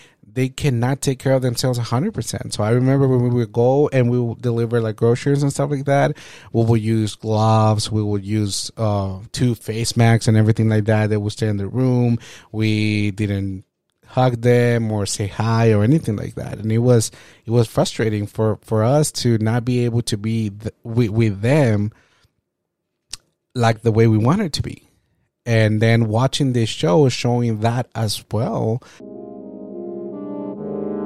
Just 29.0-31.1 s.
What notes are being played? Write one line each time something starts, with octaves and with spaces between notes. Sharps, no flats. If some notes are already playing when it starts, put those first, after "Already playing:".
Already playing: C2 A#2 G#3
F4
D#4
F4
D4
D#2 D3 G#3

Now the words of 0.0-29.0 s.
they cannot take care of themselves 100%. So I remember when we would go and we would deliver like groceries and stuff like that, we would use gloves, we would use uh, two face masks and everything like that. They would stay in the room. We didn't hug them or say hi or anything like that. And it was it was frustrating for for us to not be able to be th- with, with them like the way we wanted to be. And then watching this show showing that as well